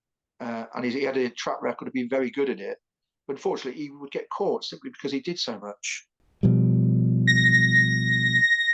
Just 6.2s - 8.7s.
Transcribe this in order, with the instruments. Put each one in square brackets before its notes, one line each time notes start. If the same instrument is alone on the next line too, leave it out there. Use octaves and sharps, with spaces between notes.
[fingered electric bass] B2 F3 G3
[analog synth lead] A#6